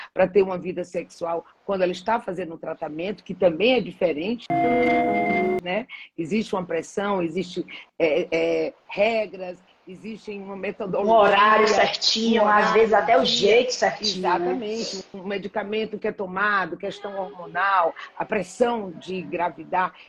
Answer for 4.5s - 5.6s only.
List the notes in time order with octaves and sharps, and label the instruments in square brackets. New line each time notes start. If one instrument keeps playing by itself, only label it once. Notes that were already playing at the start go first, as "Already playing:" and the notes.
Already playing: [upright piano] C#3 E3 [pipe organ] F5
[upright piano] B3
[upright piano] D#4 [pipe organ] F5
[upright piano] G#3
F#3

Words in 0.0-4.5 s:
para ter uma vida sexual quando ela está fazendo um tratamento, que também é diferente,